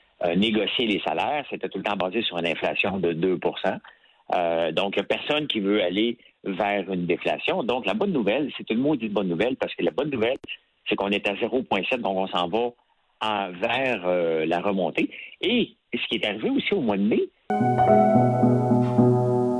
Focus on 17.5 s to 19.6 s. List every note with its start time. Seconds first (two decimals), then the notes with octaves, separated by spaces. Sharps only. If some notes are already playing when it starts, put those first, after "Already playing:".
Already playing: G#3 F#5
17.60 B2
17.78 F#5
17.87 G#3 E5
18.15 B2
18.42 B2
18.70 B2
18.98 B2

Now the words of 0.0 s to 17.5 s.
euh, négociait les salaires, c'était tout le temps basé sur une inflation de 2 euh, donc, il n'y a personne qui veut aller vers une déflation. Donc, la bonne nouvelle, c'est une maudite bonne nouvelle parce que la bonne nouvelle, c'est qu'on est à 0,7, donc on s'en va vers euh, la remontée. Et ce qui est arrivé aussi au mois de mai,